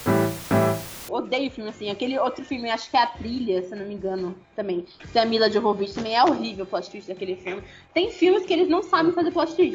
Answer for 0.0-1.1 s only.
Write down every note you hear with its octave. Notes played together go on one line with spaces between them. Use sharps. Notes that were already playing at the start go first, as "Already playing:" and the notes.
A2 E3 G3
A2 E3 G3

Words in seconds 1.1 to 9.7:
Odeio filme assim. Aquele outro filme, acho que é A Trilha, se não me engano, também. Tem a Mila Jovovich, também é horrível o plot twist daquele filme. Tem filmes que eles não sabem fazer plot twist.